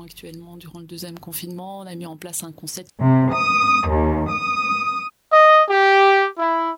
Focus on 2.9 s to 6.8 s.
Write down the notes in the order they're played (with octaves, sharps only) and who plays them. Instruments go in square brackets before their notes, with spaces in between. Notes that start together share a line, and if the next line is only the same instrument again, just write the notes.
[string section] C3
D#6
D#2
D#6
[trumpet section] D#5
G4
E4